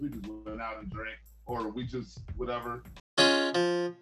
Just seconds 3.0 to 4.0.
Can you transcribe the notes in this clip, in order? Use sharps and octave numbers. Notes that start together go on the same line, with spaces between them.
G#3 C#4 F4 G#4
F3